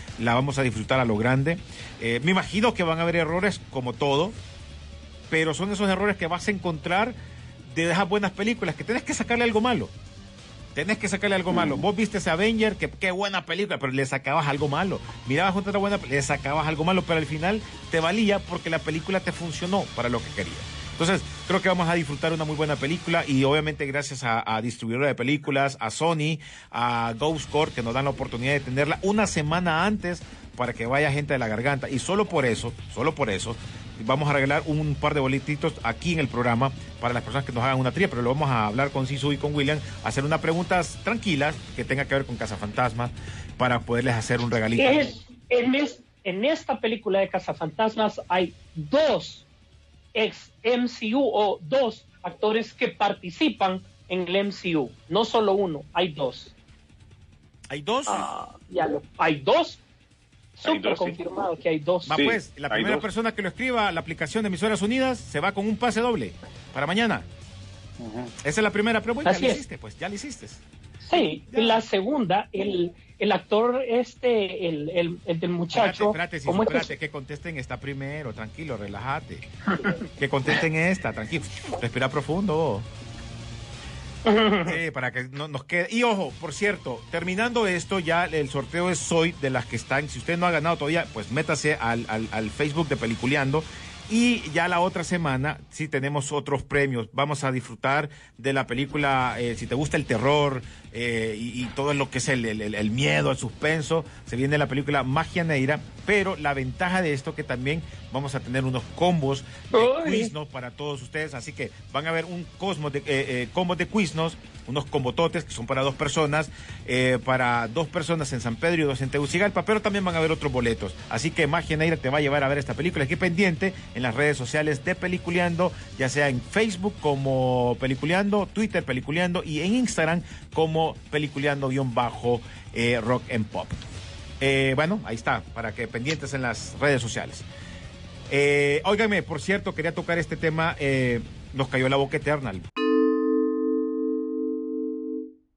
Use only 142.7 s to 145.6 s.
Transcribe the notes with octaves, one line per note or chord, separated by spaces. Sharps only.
C4 D#4 A4